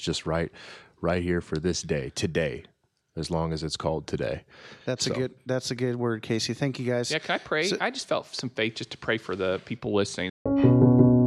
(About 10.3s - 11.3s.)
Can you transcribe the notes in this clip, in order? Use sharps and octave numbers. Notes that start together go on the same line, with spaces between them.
C#4
B2
B2
B2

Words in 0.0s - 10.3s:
Just right, right here for this day, today, as long as it's called today. That's a good that's a good word, Casey. Thank you guys. Yeah, can I pray? So- I just felt some faith just to pray for the people listening.